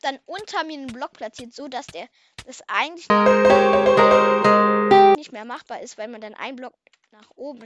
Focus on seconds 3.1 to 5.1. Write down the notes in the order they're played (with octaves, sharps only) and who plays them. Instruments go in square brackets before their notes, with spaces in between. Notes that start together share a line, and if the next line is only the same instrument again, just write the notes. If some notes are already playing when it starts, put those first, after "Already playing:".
Already playing: [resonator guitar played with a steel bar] G#3 [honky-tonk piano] A#4
[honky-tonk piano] C5
C5
[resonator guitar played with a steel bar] G4 [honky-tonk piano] C#5
[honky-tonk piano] C#5
C5
[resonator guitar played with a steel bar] G#3 [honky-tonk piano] A#4
[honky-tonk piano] C5
[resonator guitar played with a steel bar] G#3
G4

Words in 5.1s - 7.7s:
nicht mehr machbar ist, weil man dann einen Block nach oben